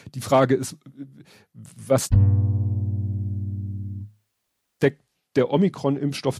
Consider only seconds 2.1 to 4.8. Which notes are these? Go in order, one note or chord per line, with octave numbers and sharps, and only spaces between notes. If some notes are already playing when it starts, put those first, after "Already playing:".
G2 A#2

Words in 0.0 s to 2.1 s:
die Frage ist, was